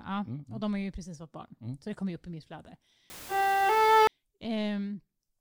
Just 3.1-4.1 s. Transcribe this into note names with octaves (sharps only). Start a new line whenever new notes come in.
G4
A4